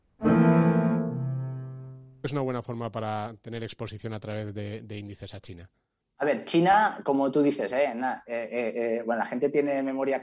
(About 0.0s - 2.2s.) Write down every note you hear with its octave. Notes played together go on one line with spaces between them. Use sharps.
E3 F3 A3 A#3 C4
C3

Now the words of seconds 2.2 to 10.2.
es una buena forma para tener exposición a través de índices a China? A ver, China, como tú dices, ¿eh? eh, eh, eh, bueno, la gente tiene memoria